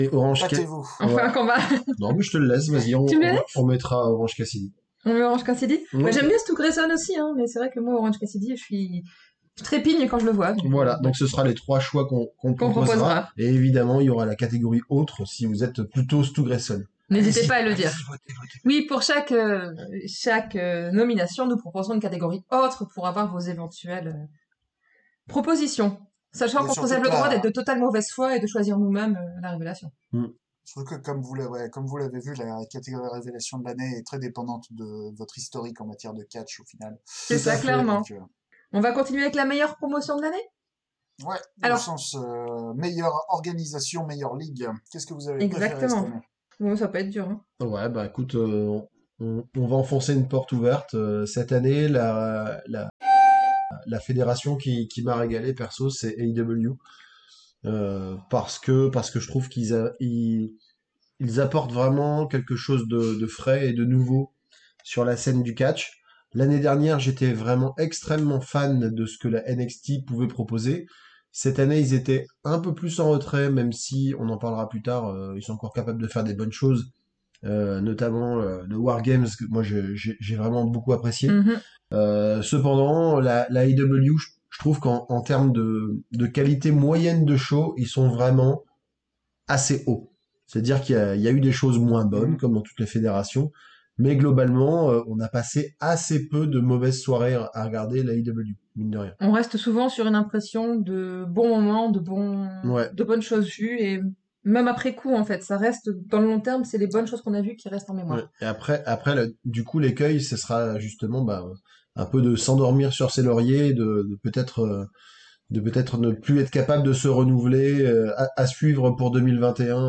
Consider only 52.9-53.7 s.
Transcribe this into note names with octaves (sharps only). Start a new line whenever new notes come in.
G5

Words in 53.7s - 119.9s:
fédération qui, m'a régalé, perso, c'est AEW. Euh, parce que parce que je trouve qu'ils ils, apportent vraiment quelque chose de, frais et de nouveau sur la scène du catch. L'année dernière, j'étais vraiment extrêmement fan de ce que la NXT pouvait proposer. Cette année, ils étaient un peu plus en retrait, même si on en parlera plus tard. ils sont encore capables de faire des bonnes choses euh, notamment euh, le War Games que moi j'ai vraiment beaucoup apprécié. Mhm. Euh, cependant, la, la AEW, je, je trouve qu'en en termes de, de qualité moyenne de show, ils sont vraiment assez hauts. C'est-à-dire qu'il y, y a eu des choses moins bonnes, Mhm. comme dans toutes les fédérations, mais globalement, euh, on a passé assez peu de mauvaises soirées à regarder la AEW, mine de rien. On reste souvent sur une impression de bons moments, de bons, Ouais. de bonnes choses vues et même après coup en fait, ça reste dans le long terme, c'est les bonnes choses qu'on a vues qui restent en mémoire. Ouais. Et après, après, le- du coup, l'écueil, ce sera justement bah, un peu de s'endormir sur ses lauriers, de, de peut-être, euh, de peut-être ne plus être capable de se renouveler, euh, à, à suivre pour 2021